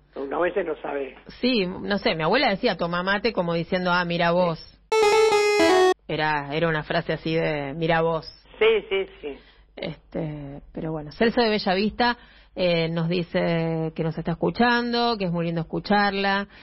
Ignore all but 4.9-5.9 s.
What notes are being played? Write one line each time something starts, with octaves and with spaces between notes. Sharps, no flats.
A4
G#4
A4
G#4
E4
F#4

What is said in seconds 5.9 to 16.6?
Era, era una frase así de, mira vos. Sí, sí, sí. Este, pero bueno, Celso de Bellavista eh, nos dice que nos está escuchando, que es muy lindo escucharla,